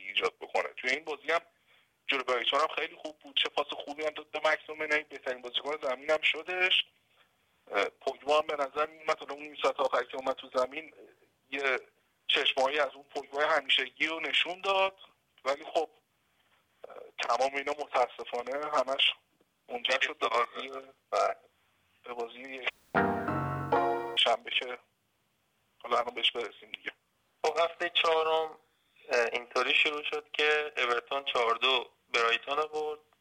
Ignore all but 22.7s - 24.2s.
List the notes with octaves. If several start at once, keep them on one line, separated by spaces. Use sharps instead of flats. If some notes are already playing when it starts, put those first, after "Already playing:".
E2 G2 A#3
F#1 D#4 E6
C#4 F4 A#4